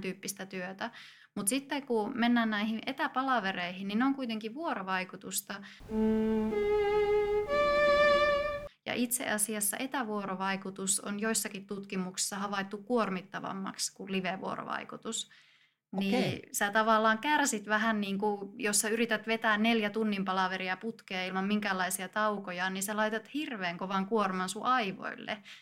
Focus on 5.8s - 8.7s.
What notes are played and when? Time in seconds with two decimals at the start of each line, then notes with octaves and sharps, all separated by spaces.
5.91 A3
6.53 G#4
7.49 D5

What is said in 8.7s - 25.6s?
Ja itse asiassa etävuorovaikutus on joissakin tutkimuksissa havaittu kuormittavammaksi kuin live-vuorovaikutus. Niin sä tavallaan kärsit vähän niin kuin, jos sä yrität vetää neljä tunnin palaveria putkeen ilman minkäänlaisia taukoja, niin sä laitat hirveän kovan kuorman sun aivoille